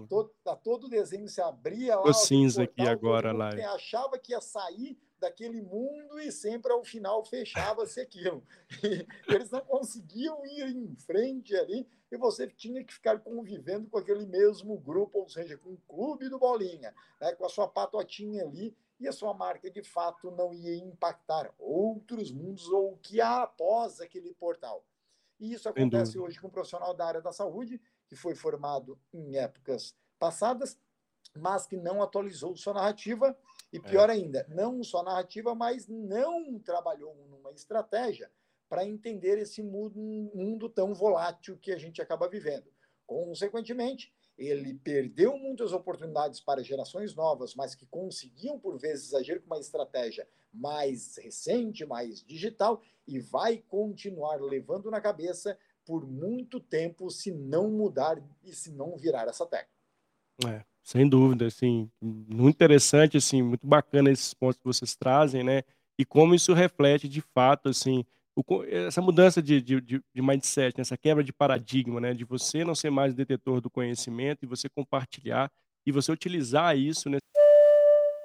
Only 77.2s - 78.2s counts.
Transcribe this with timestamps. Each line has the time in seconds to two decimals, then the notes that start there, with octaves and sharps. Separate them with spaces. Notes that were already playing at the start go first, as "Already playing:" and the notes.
77.36 D5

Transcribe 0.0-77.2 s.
A, to, a todo o desenho se abria lá. O cinza aqui agora lá. Achava que ia sair daquele mundo e sempre ao final fechava-se aquilo. E eles não conseguiam ir em frente ali e você tinha que ficar convivendo com aquele mesmo grupo, ou seja, com o clube do Bolinha, né, com a sua patotinha ali, e a sua marca de fato não ia impactar outros mundos ou o que há após aquele portal. E isso acontece hoje com um profissional da área da saúde que foi formado em épocas passadas, mas que não atualizou sua narrativa e pior é. ainda, não só narrativa, mas não trabalhou numa estratégia para entender esse mundo, mundo tão volátil que a gente acaba vivendo. Consequentemente, ele perdeu muitas oportunidades para gerações novas, mas que conseguiam, por vezes, agir com uma estratégia mais recente, mais digital, e vai continuar levando na cabeça por muito tempo se não mudar e se não virar essa tecla. É, sem dúvida, assim, muito interessante, assim, muito bacana esses pontos que vocês trazem, né? E como isso reflete de fato, assim, o, essa mudança de, de, de, mindset, né? essa quebra de paradigma, né? De você não ser mais detetor do conhecimento e você compartilhar e você utilizar isso, né?